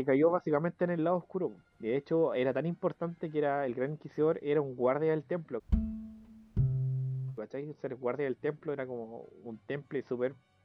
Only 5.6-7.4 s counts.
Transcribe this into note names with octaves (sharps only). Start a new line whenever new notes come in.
A3
C3